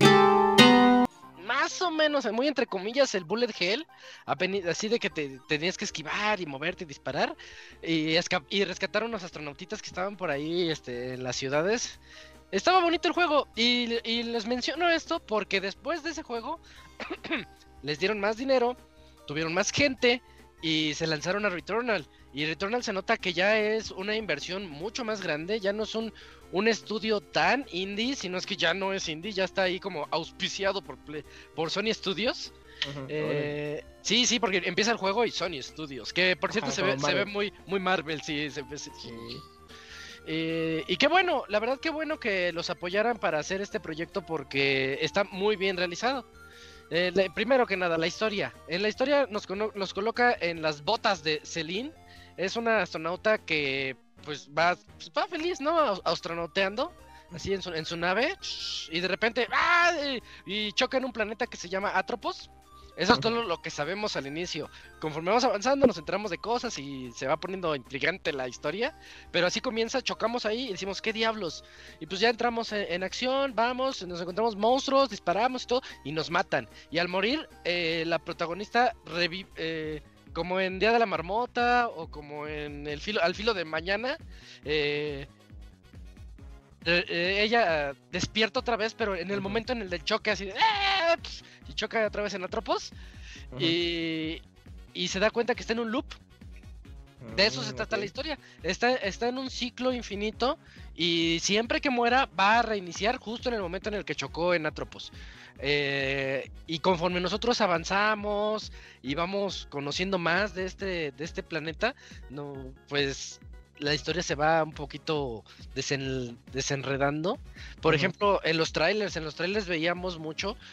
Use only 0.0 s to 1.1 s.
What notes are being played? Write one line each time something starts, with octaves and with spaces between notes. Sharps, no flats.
G#3 G4 A4
B3 A#5 C6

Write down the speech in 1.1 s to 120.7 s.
más o menos, muy entre comillas, el bullet hell, así de que te tenías que esquivar y moverte y disparar, y, y rescatar unos astronautitas que estaban por ahí este, en las ciudades. Estaba bonito el juego, y, y les menciono esto porque después de ese juego les dieron más dinero, tuvieron más gente y se lanzaron a Returnal. Y Returnal se nota que ya es una inversión mucho más grande, ya no es un, un estudio tan indie, sino es que ya no es indie, ya está ahí como auspiciado por, por Sony Studios. Eh, sí, sí, porque empieza el juego y Sony Studios, que por cierto se, ve, se ve muy, muy Marvel, sí, se ve, eh, y qué bueno, la verdad qué bueno que los apoyaran para hacer este proyecto porque está muy bien realizado. Eh, primero que nada, la historia. En la historia nos, nos coloca en las botas de Celine es una astronauta que pues va, pues, va feliz, ¿no? Astronauteando, así en su, en su nave, y de repente, ¡ah! y choca en un planeta que se llama Atropos. Eso es todo lo que sabemos al inicio. Conforme vamos avanzando, nos enteramos de cosas y se va poniendo intrigante la historia. Pero así comienza, chocamos ahí y decimos, ¿qué diablos? Y pues ya entramos en, acción, vamos, nos encontramos monstruos, disparamos y todo, y nos matan. Y al morir, eh, la protagonista revive. Eh, como en Día de la Marmota o como en el filo, al filo de mañana, eh, eh, ella despierta otra vez, pero en el momento en el del choque, así ¡ah! y choca otra vez en Atropos, y, y se da cuenta que está en un loop. De eso se mm, trata la historia. Está, está en un ciclo infinito y siempre que muera va a reiniciar justo en el momento en el que chocó en Atropos. Eh, y conforme nosotros avanzamos y vamos conociendo más de este, de este planeta, no, pues la historia se va un poquito desenredando. Por ejemplo, en los trailers, en los trailers veíamos mucho